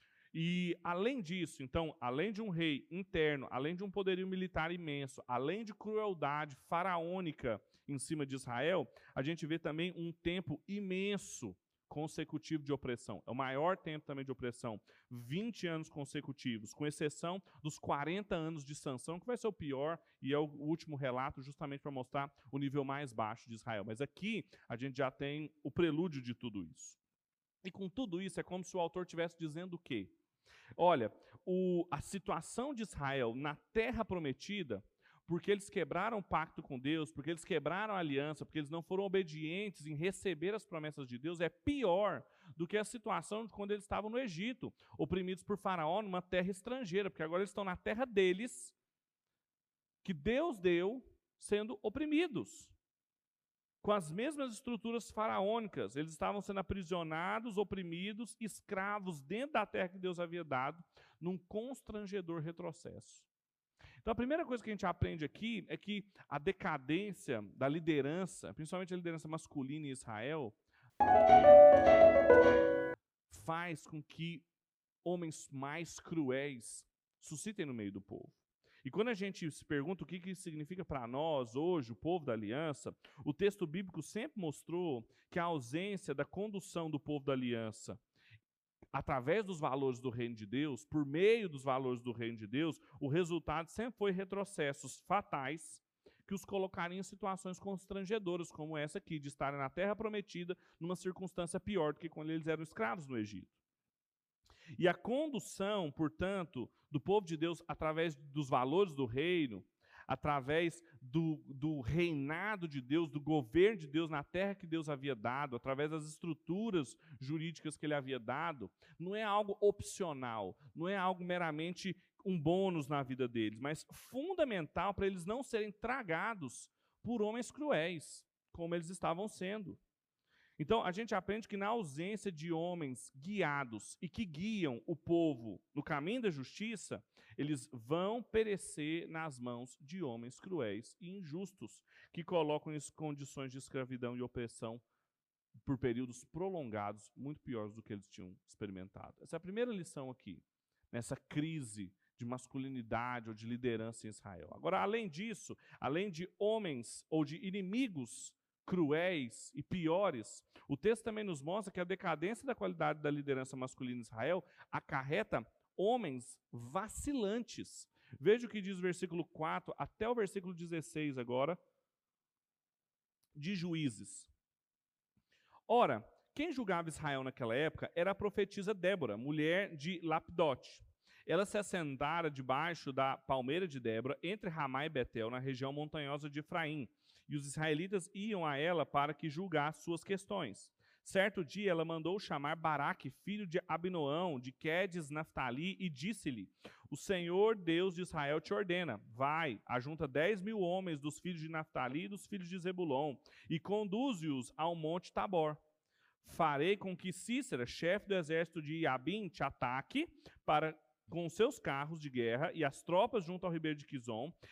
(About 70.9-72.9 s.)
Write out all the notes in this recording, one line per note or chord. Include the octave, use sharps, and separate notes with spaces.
G#5
F#5
E5
F#5
D5
C#5
E5
E5
C#5
B4
C#5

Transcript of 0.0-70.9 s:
E além disso, então, além de um rei interno, além de um poderio militar imenso, além de crueldade faraônica em cima de Israel, a gente vê também um tempo imenso consecutivo de opressão. É o maior tempo também de opressão. 20 anos consecutivos, com exceção dos 40 anos de sanção, que vai ser o pior, e é o último relato justamente para mostrar o nível mais baixo de Israel. Mas aqui a gente já tem o prelúdio de tudo isso. E com tudo isso, é como se o autor estivesse dizendo o quê? Olha, o, a situação de Israel na terra prometida, porque eles quebraram o pacto com Deus, porque eles quebraram a aliança, porque eles não foram obedientes em receber as promessas de Deus, é pior do que a situação de quando eles estavam no Egito, oprimidos por Faraó numa terra estrangeira, porque agora eles estão na terra deles, que Deus deu, sendo oprimidos com as mesmas estruturas faraônicas. Eles estavam sendo aprisionados, oprimidos, escravos dentro da terra que Deus havia dado, num constrangedor retrocesso. Então, a primeira coisa que a gente aprende aqui é que a decadência da liderança, principalmente a liderança masculina em Israel,